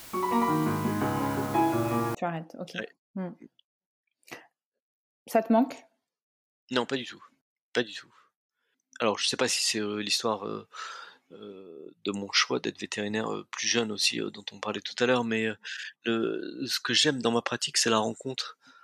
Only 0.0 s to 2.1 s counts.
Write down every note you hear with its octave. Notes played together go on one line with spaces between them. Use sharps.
F#3 C#6
B5
A#3 A#5
B5
D#3
G#2
G#3
C#2
C#3
C#2
E4 G#5
A#2
A#3